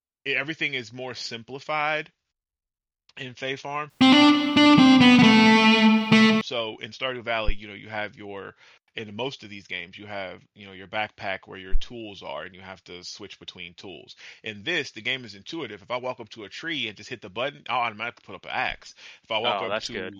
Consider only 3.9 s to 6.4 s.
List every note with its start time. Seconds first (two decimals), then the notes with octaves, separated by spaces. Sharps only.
4.01 C4
4.12 D4
4.57 D4
4.79 C4
5.01 B3
5.19 B3
5.23 A3
6.12 A3